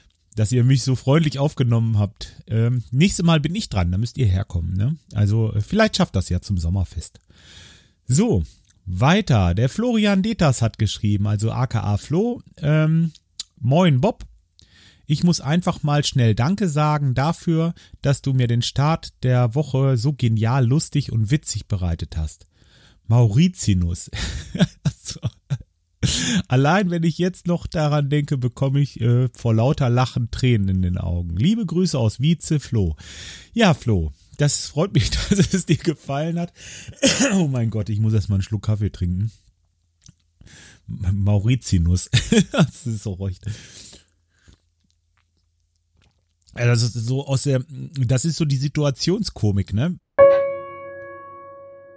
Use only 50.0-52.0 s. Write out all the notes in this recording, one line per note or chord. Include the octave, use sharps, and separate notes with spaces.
C#5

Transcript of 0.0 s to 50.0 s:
dass ihr mich so freundlich aufgenommen habt. Ähm, nächstes Mal bin ich dran, da müsst ihr herkommen. Ne? Also äh, vielleicht schafft das ja zum Sommerfest. So, weiter. Der Florian Detas hat geschrieben, also aka Flo. Ähm, Moin Bob. Ich muss einfach mal schnell Danke sagen dafür, dass du mir den Start der Woche so genial lustig und witzig bereitet hast. Mauritius. Allein wenn ich jetzt noch daran denke, bekomme ich äh, vor lauter Lachen Tränen in den Augen. Liebe Grüße aus Wietze, Flo. Ja, Flo, das freut mich, dass es dir gefallen hat. Oh mein Gott, ich muss erstmal einen Schluck Kaffee trinken. Mauritius. das ist so recht. Das ist so aus der, das ist so die Situationskomik, ne?